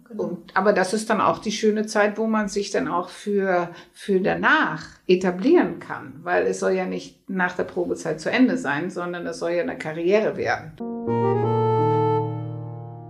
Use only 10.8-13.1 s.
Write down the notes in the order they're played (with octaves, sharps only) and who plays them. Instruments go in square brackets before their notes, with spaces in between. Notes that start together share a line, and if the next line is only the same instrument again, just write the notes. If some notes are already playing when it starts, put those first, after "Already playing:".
Already playing: [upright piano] F#3 A#3
[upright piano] A#2 [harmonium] A#4
[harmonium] G4
G#4
[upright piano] A#2 [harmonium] A4
[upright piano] D#3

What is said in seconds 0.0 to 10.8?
genau. Und, aber das ist dann auch die schöne Zeit, wo man sich dann auch für, für danach etablieren kann, weil es soll ja nicht nach der Probezeit zu Ende sein, sondern es soll ja eine Karriere werden.